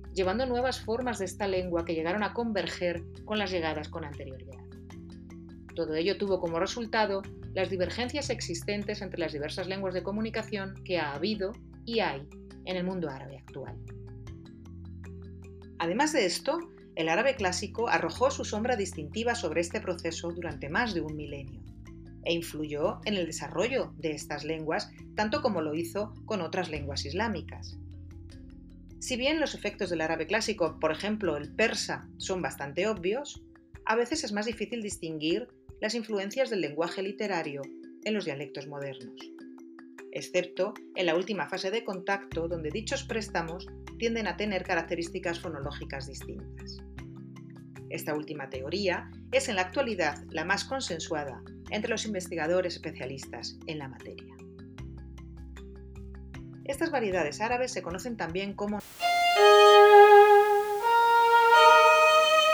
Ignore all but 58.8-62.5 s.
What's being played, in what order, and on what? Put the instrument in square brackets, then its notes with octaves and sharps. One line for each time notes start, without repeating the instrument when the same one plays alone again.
[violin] F5
[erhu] G#4 [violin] D#5
[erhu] A#4
[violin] D#5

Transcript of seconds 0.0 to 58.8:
llevando nuevas formas de esta lengua que llegaron a converger con las llegadas con anterioridad. Todo ello tuvo como resultado las divergencias existentes entre las diversas lenguas de comunicación que ha habido y hay en el mundo árabe actual. Además de esto, el árabe clásico arrojó su sombra distintiva sobre este proceso durante más de un milenio e influyó en el desarrollo de estas lenguas tanto como lo hizo con otras lenguas islámicas. Si bien los efectos del árabe clásico, por ejemplo el persa, son bastante obvios, a veces es más difícil distinguir las influencias del lenguaje literario en los dialectos modernos. excepto en la última fase de contacto donde dichos préstamos tienden a tener características fonológicas distintas. Esta última teoría es en la actualidad la más consensuada entre los investigadores especialistas en la materia. Estas variedades árabes se conocen también como